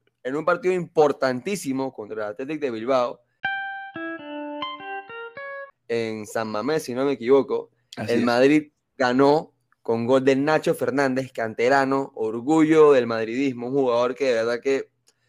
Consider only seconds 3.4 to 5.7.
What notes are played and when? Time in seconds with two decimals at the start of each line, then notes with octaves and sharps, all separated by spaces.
3.45 G5
3.96 E4
4.19 D4
4.62 C6
4.80 G4
5.09 A#4
5.37 C#5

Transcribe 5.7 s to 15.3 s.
en San Mamés, si no me equivoco, el Madrid ganó con gol de Nacho Fernández, canterano, orgullo del madridismo, un jugador que de verdad que,